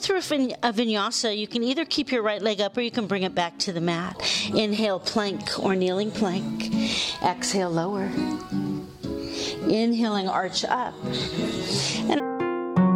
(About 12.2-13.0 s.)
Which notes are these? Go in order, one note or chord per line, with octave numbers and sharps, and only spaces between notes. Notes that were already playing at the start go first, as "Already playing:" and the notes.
Already playing: C4 A#4
F4
F#3